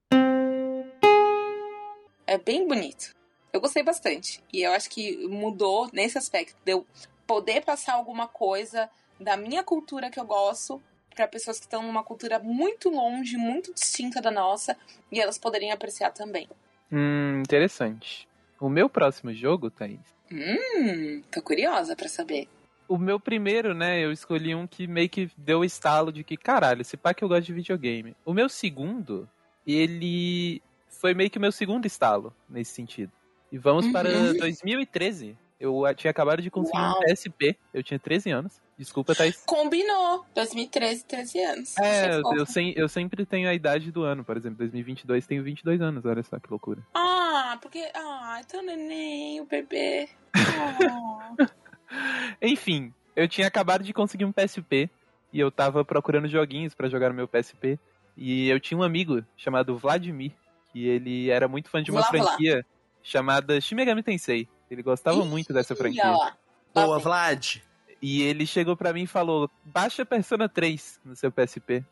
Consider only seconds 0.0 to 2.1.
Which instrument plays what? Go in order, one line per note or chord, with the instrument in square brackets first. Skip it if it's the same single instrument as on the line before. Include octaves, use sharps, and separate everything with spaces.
[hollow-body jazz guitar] C4
G#4